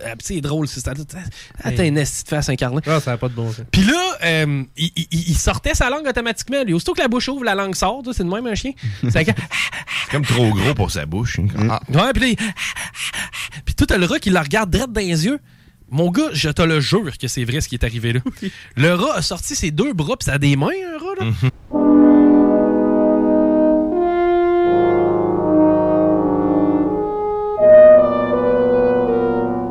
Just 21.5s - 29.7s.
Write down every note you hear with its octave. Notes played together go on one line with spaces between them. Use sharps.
B2 G#3 B3 D4
D#4
F4
G#2 D#3 F#3
D#4
D4
G#4
A#2 F#3 B3 D#5
D5
B4
A#4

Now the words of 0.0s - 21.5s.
Ah, c'est drôle. C'est... Ah, t'as une esti de face, un carlin. Ah, ça n'a pas de bon sens. Puis là, euh, il, il- il sortait sa langue automatiquement. Lui, aussitôt que la bouche ouvre, la langue sort. C'est de même un chien. C'est comme trop gros pour sa bouche. hein. Ah. Ouais, puis là, il- puis tout le rat qui le regarde direct dans les yeux. Mon gars, je te le jure que c'est vrai ce qui est arrivé là. Le rat a sorti ses deux bras, puis ça a des mains, un rat, là.